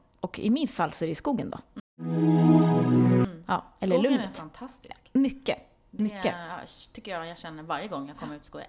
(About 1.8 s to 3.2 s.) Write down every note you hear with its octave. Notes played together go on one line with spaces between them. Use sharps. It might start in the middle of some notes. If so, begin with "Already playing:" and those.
E3 B3 D#4 G#4
B2 F#3 B3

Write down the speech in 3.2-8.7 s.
Mm. Ja, eller Skogen är lugnet. fantastisk. Mycket. Det Mycket. tycker jag jag känner varje gång jag kommer ut i skogen.